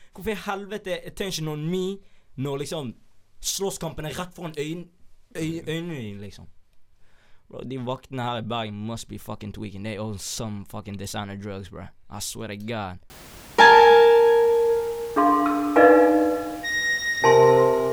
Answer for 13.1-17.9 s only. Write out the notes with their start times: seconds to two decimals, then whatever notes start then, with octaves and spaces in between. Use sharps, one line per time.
13.58 A#4 G#5 A5
15.16 D4 G#4 F5 C6
15.46 E6
15.76 D#4 B4 D5 D#5 F5 G#5
16.63 A#6
17.24 C3 A#4 G#5 A5 C6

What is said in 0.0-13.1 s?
Hvorfor i helvete attention on me når liksom slåsskampen er rett foran øyn, øy, øynene liksom? Bro, de vaktene her i Bergen must be fucking tweaking. They own some fucking designer drugs, bro. I swear to God.